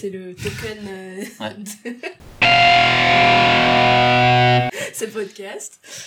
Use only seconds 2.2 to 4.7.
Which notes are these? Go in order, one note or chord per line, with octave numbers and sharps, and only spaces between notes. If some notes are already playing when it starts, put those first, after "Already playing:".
B2 F5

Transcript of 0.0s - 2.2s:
C'est le token euh, de